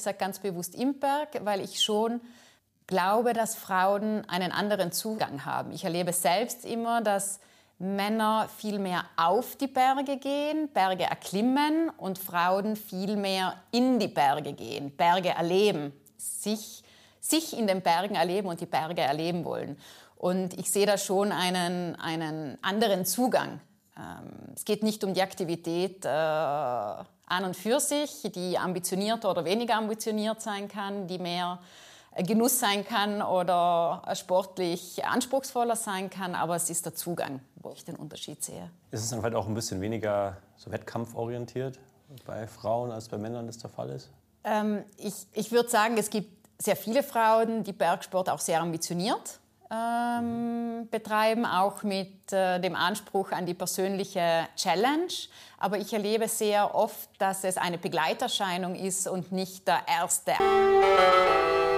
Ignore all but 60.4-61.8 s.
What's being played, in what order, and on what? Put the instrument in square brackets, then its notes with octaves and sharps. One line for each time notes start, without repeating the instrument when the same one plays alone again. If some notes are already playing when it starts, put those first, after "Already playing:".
Already playing: [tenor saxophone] A3 [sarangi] G4
[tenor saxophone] G3 [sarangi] A4
[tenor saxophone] F#3
F#3
[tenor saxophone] E3 [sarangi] G4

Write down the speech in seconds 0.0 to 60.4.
sage ganz bewusst im Berg, weil ich schon glaube, dass Frauen einen anderen Zugang haben. Ich erlebe selbst immer, dass Männer viel mehr auf die Berge gehen, Berge erklimmen und Frauen viel mehr in die Berge gehen, Berge erleben, sich, sich in den Bergen erleben und die Berge erleben wollen. Und ich sehe da schon einen, einen anderen Zugang. Ähm, es geht nicht um die Aktivität äh, an und für sich, die ambitionierter oder weniger ambitioniert sein kann, die mehr Genuss sein kann oder sportlich anspruchsvoller sein kann, aber es ist der Zugang, wo ich den Unterschied sehe. Ist es dann vielleicht auch ein bisschen weniger so wettkampforientiert bei Frauen als bei Männern das der Fall ist? Ähm, ich ich würde sagen, es gibt sehr viele Frauen, die Bergsport auch sehr ambitioniert ähm, betreiben, auch mit äh, dem Anspruch an die persönliche Challenge. Aber ich erlebe sehr oft, dass es eine Begleiterscheinung ist und nicht der erste